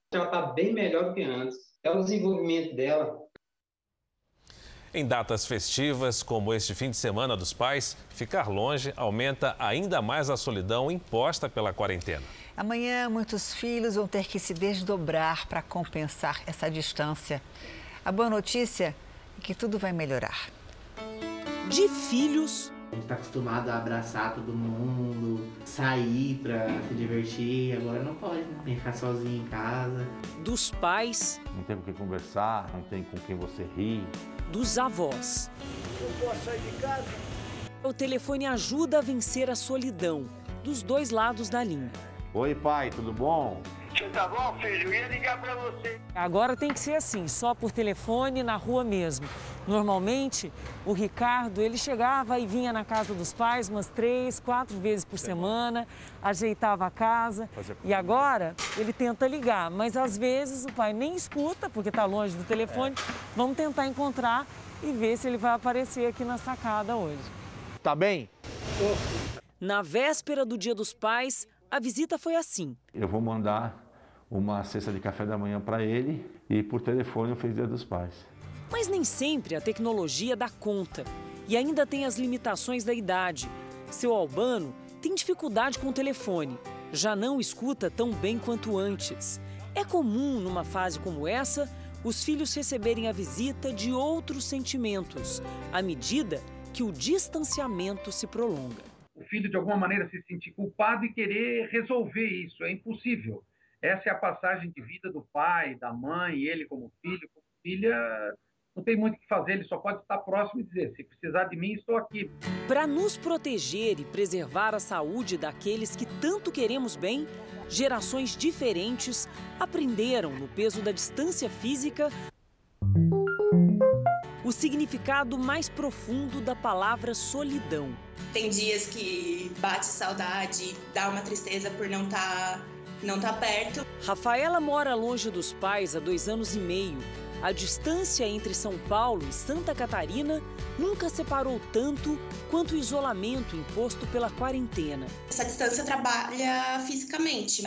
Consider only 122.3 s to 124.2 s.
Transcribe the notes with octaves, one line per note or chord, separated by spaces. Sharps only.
G2
E3
G4
F6
G#4
F3
G#3
C5
B2
F5